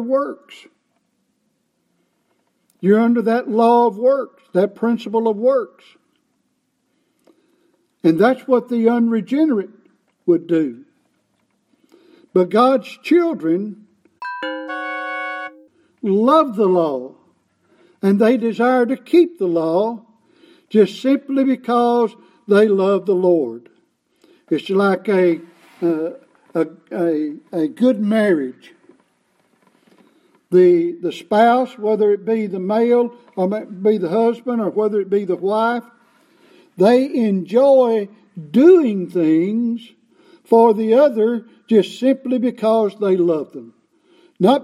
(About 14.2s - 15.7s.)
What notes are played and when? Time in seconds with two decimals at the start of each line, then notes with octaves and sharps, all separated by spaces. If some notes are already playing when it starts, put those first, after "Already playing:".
14.22 B5 G6
14.43 D#4 C5 G6
14.68 C#5 F#5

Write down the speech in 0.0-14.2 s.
works. You're under that law of works, that principle of works. And that's what the unregenerate would do. But God's children